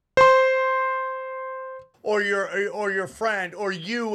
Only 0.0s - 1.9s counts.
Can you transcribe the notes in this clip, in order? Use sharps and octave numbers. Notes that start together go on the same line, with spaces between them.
C5 C6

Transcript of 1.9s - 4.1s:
or your or your friend or you